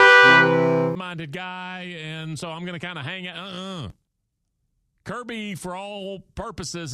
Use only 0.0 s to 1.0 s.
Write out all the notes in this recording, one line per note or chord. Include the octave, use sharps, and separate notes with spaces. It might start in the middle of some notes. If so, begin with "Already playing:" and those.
Already playing: G4 B4
C3 E3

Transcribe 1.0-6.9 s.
minded guy, and so I'm going to kind of hang out. Uh-uh. Kirby, for all purposes,